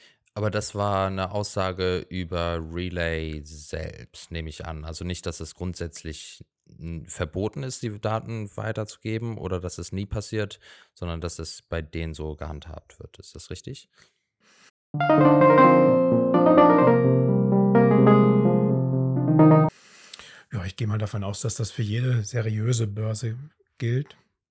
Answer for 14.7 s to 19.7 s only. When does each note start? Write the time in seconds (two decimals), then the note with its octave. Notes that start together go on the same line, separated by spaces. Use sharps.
14.94 D3
15.00 F5
15.10 D#4 D#5
15.18 D3 C5
15.25 D4 D5
15.40 F3 C5
15.50 A#4
15.58 C4 C5
15.64 F3
15.88 A#2
16.11 A#2
16.34 F3 D4 D5
16.46 D#4 D#5
16.57 F3 D4 D5
16.70 A#4
16.78 C3 C5
16.87 A#3 A#4
17.05 C3
17.29 G3
17.52 G3
17.75 C3 A#3 A#4
17.91 G#3 G#4
17.99 C3
18.06 G#3 G#4
18.22 F3
18.45 F3
18.69 C3
18.93 C3
19.16 F3 D4
19.28 D#3 D#4
19.39 D#3 F3 D#4
19.51 D#3 D#4